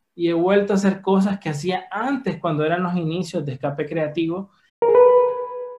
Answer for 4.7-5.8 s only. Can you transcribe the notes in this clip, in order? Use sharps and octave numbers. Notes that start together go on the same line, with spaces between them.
A#4
G#4
B4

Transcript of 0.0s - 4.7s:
y he vuelto a hacer cosas que hacía antes cuando eran los inicios de escape creativo